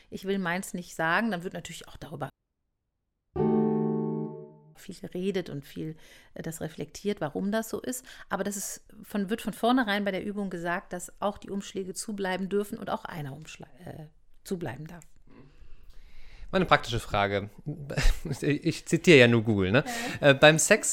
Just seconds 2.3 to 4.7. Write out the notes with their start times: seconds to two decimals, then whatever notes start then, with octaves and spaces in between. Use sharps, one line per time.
3.36 D#3 A3 F#4 G4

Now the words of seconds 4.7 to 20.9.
viel geredet und viel äh, das reflektiert, warum das so ist. Aber das ist von, wird von vornherein bei der Übung gesagt, dass auch die Umschläge zubleiben dürfen und auch einer äh, zubleiben darf. Meine praktische Frage. Ich zitiere ja nur Google. Ne? Äh, beim Sex